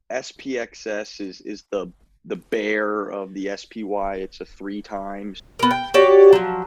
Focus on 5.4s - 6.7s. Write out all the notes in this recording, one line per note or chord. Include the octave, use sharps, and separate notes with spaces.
B3 A#4
G5
F#4 G4 C#5 D5
F3 F#3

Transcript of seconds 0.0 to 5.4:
SPXS is is the the bear of the SPY, it's a three times.